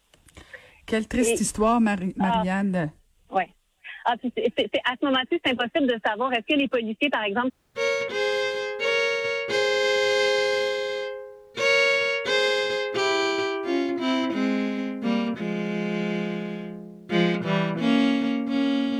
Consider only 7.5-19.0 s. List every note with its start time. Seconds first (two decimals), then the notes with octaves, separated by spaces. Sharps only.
7.77 A#4 C#5
8.12 G#4 C5
8.81 A#4 C#5
9.50 G#4 C5
11.58 A#4 C#5
12.26 G#4 C5
12.95 E4 G4
13.65 C#4 F4
13.99 C4 E4
14.33 G#3 C4
15.03 G3 A#3
15.38 F3 G#3
17.10 F3 G#3
17.45 E3 G3
17.79 A#3 C#4
18.49 A#3 C#4